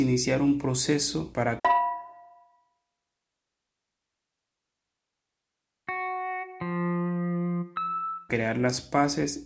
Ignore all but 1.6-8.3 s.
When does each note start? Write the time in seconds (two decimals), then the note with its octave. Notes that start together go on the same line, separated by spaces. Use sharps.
1.65 F5 B5
5.89 F#4
6.61 F3
7.77 E6